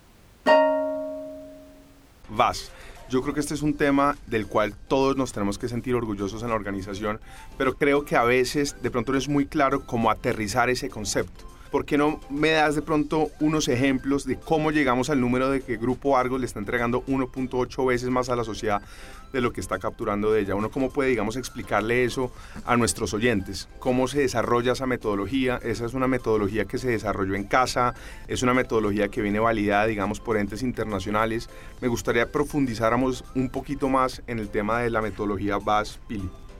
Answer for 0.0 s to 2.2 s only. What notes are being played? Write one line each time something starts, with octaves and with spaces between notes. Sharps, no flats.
C#4 D#5 A#5